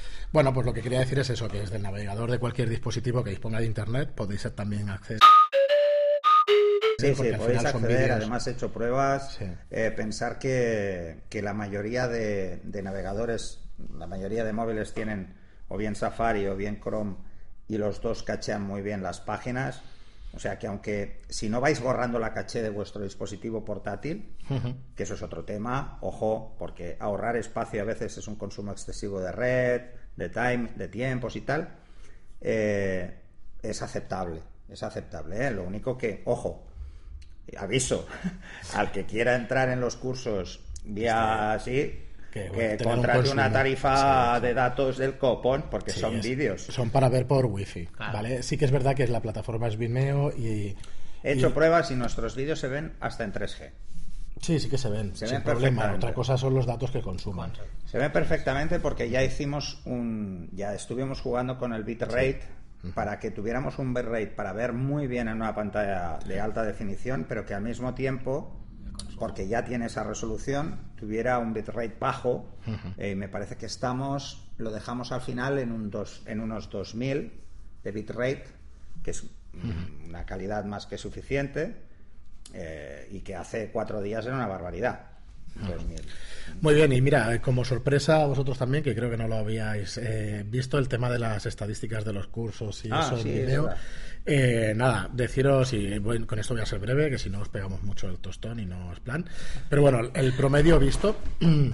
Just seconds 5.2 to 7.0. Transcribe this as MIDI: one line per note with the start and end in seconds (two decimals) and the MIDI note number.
5.21 5.42 87
5.53 5.65 73
5.69 6.17 74
6.24 6.41 87
6.48 6.77 68
6.82 6.92 69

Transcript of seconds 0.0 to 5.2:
Bueno, pues lo que quería decir es eso, que desde el navegador de cualquier dispositivo que disponga de internet podéis también acceder.